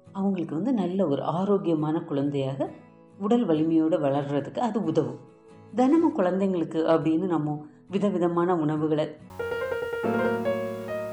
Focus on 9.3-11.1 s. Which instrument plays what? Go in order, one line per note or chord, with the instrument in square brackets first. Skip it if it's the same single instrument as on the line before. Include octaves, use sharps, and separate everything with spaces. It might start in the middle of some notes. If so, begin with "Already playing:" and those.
Already playing: [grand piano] F#2
A#4
A#4
C5
A#4
A#4
A#4
A2 F#3 A#3 A4
A#4
C5
A#4
C#5
D#5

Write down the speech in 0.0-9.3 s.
அவங்களுக்கு வந்து நல்ல ஒரு ஆரோக்கியமான குழந்தையாக உடல் வலிமையோடு வளர்றதுக்கு அது உதவும். தினமும் குழந்தைங்களுக்கு அப்படின்னு நம்ம விதவிதமான உணவுகளை